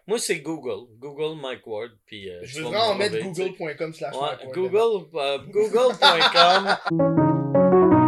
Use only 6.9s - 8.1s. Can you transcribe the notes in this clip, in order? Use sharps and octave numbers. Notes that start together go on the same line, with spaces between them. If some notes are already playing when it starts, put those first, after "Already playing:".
Already playing: E3
C#4
C#3 D#4
F#3 C#4
F#4
E4
B2 D#4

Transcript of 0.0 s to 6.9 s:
Moi, c'est Google. Google Mike Ward, puis euh, Je vraiment me mettre google.com slash Ouais, Mark Ward. Google, euh, google.com.